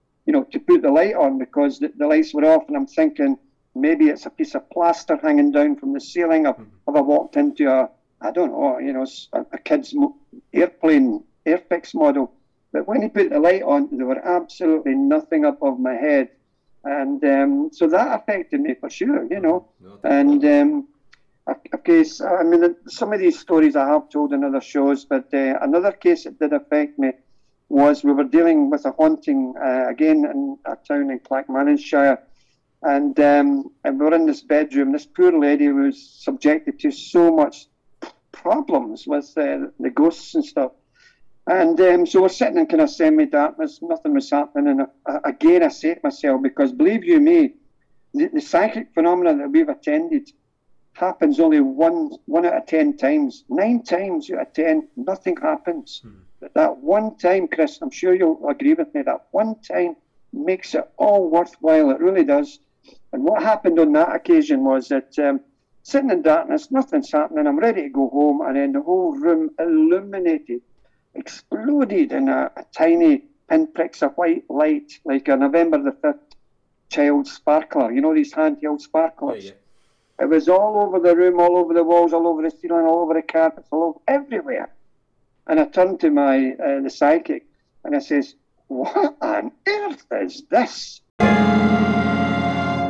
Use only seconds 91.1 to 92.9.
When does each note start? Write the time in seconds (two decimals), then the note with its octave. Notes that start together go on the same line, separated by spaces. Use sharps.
91.20 F#2 C3 F3 G#3 A3 G#4 D5 F5